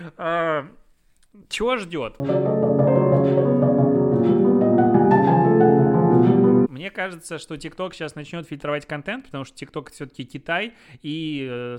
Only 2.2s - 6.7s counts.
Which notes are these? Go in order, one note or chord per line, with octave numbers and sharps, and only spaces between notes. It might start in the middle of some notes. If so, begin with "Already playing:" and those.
Already playing: C#3 C#5
F#3 D5
A3 D#5
C#3 D5
C#3 D5
C5
F#3 C#5
C#3 C#5
F#3
C#5
B3
C#3 D5
C#3
F#3
A#2
G3
B3
A#2 D#5
A#2 F#5
G3 G#5
C#3 A5
F3 G#5
A3
C#3 F#5
C#3
F3
B2
G3
B3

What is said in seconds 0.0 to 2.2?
а, чего ждет?